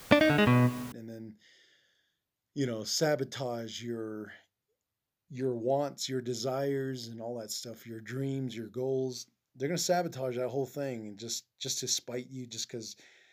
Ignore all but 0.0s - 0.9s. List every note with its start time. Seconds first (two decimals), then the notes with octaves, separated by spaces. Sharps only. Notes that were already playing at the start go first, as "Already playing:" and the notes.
0.12 D4
0.21 D#4
0.30 D3
0.38 G#3
0.47 B2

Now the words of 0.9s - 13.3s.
and then you know sabotage your your wants your desires and all that stuff your dreams your goals. They're going to sabotage that whole thing and just just to spite you just because